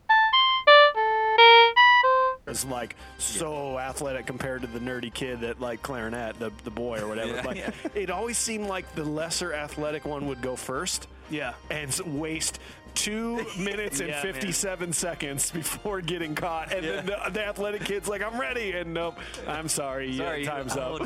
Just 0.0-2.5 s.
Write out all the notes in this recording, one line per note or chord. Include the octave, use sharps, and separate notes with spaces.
A5
C6
D5
A4
A#4
B5
C5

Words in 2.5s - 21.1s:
was like so athletic compared to the nerdy kid that like clarinet the, the boy or whatever Yeah. but Yeah. it always seemed like the lesser athletic one would go first Yeah. and waste two minutes and Yeah, 57 seconds before getting caught. And then the, the athletic kid's like i'm ready. And nope i'm sorry, sorry yeah, time's oh up.